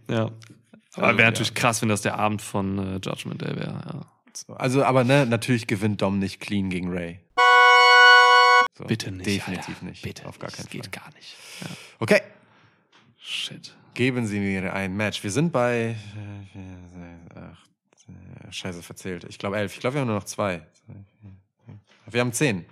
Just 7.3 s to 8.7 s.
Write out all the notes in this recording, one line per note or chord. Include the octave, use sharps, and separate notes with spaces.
B4 F#5 C#6 F#6